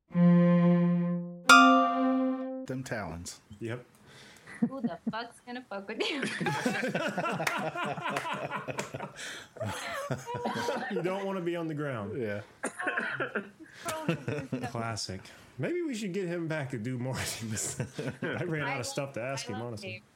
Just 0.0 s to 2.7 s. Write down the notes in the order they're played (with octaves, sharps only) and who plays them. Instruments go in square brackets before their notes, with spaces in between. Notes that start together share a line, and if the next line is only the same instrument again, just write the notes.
[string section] F3
[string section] C4 [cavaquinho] F5 D6 D#6